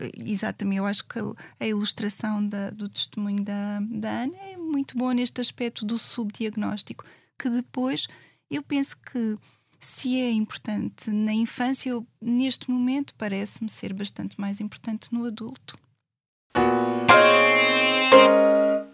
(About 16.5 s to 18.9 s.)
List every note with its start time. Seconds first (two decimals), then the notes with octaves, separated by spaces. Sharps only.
16.55 A#2 B3 F#4
17.09 C4 D#4 F4 G#4 C#5 F5 C6
18.12 G#3 C#4 A#4 C5 D#5